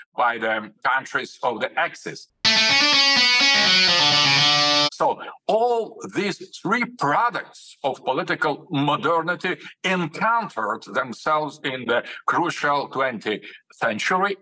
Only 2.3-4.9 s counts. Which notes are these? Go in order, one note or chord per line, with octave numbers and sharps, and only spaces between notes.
A3
A3
C#4
D4
C#4
B3
C#4
G#3
F#3
F3
D3
D3
C#3
D3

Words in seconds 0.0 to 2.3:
by the countries of the Axis.